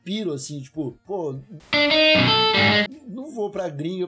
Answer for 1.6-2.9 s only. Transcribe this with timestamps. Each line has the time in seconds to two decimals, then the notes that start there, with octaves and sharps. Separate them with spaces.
1.74 D4
1.91 D#4
2.15 F#2 B2
2.28 A4
2.54 G#2 G3
2.70 G#3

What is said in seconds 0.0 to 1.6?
piro, assim. Tipo, pô,